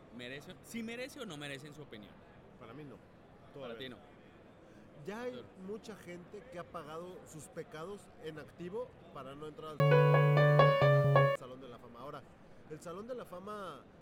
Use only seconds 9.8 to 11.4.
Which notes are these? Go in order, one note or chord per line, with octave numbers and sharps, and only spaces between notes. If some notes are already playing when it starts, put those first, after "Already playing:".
Already playing: D3 C#5
B4
C#5
D5
C#5
C#3 D5
C#3
C#5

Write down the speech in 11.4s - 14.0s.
Salón de la Fama. Ahora, el Salón de la Fama